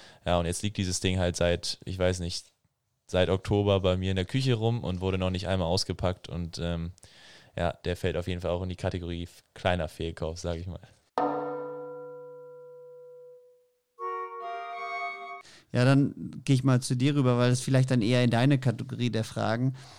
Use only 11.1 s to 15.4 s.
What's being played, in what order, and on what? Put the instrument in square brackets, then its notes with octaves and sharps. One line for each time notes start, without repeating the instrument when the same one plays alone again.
[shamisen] D3 [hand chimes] B4
[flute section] F#4 A#4 C#6
[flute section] G4 F5 D#6 [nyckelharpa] A#4
[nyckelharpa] C#6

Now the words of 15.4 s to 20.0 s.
Ja, dann gehe ich mal zu dir rüber, weil es vielleicht dann eher in deine Kategorie der Fragen.